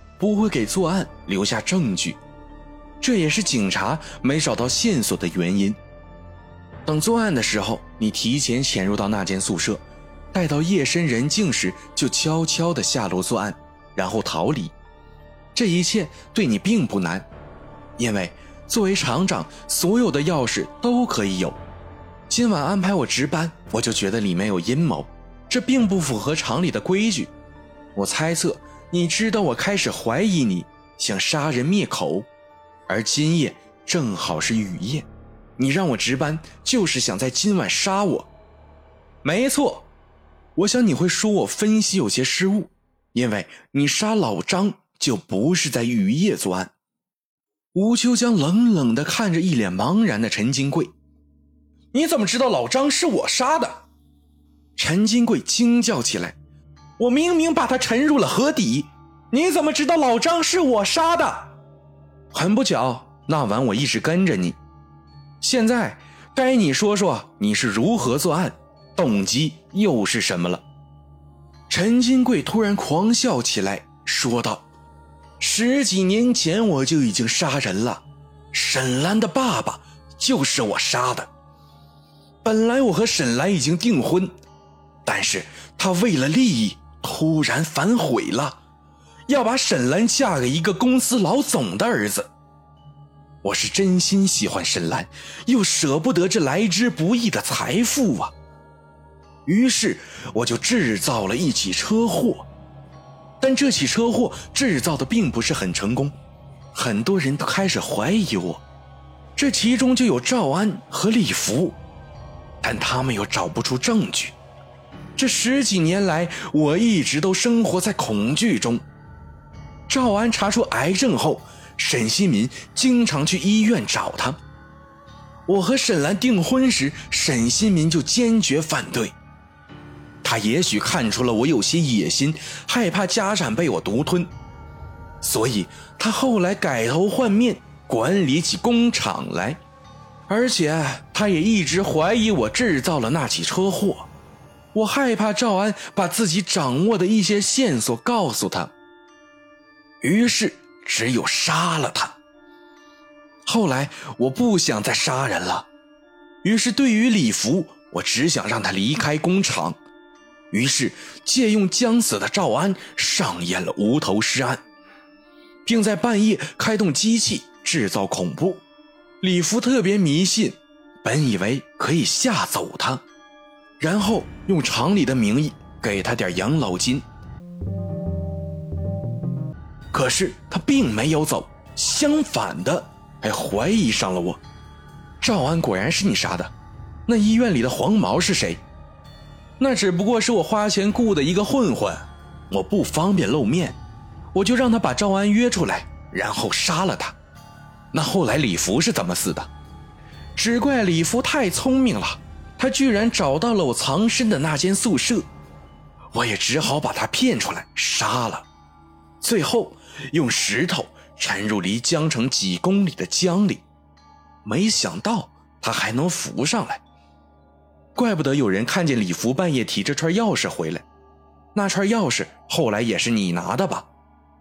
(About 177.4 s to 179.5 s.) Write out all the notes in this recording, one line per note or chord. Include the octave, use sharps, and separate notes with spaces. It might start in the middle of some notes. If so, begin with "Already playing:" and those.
Already playing: F3
F2
G2 G3
F3
D#3 G3
F2 D#3 G3
F2
G3
G2 F3
A#2
C3 F3
D#3